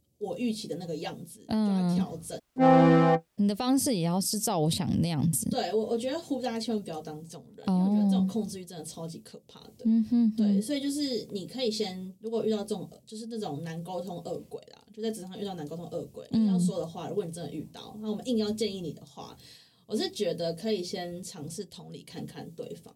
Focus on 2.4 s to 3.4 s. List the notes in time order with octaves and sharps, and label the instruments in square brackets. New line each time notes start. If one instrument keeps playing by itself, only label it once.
[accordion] E3 C4